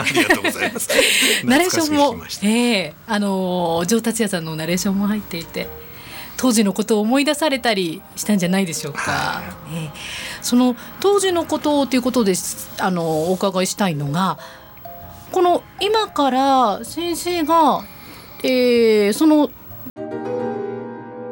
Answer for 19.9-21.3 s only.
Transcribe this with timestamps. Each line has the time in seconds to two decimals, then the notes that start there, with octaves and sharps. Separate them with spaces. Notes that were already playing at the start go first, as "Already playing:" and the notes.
19.96 A#2 D#4 G4
20.11 A#2 G4 A#4
20.25 A#2 G#4 B4
20.39 A#2 G4 A#4
20.53 A#2
20.69 A#2
20.82 A#2
20.97 A#2
21.12 A#2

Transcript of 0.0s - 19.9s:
ありがとうございます。ナレーションもええー、あの城達也さんのナレーションも入っていて当時のことを思い出されたりしたんじゃないでしょうか。はい、えー、その当時のことということであのお伺いしたいのがこの今から先生が、えー、その